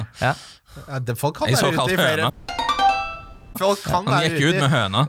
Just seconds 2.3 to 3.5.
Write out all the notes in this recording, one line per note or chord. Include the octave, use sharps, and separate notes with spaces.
F5
A#5
D6
G5
E5